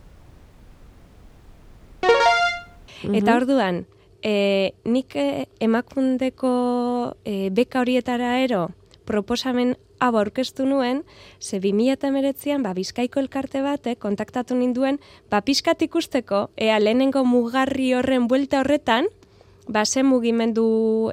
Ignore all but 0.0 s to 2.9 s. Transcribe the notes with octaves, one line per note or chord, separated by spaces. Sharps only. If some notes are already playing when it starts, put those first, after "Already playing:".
F#4
A#4
C#5
A#4
F5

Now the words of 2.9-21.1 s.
Mm Eta orduan, e, nik eh, emakundeko e, beka horietara ero, proposamen hau aurkeztu nuen, ze 2008an, ba, bizkaiko elkarte batek kontaktatu ninduen, ba, pizkat ikusteko, ea lehenengo mugarri horren buelta horretan, ba, zen mugimendu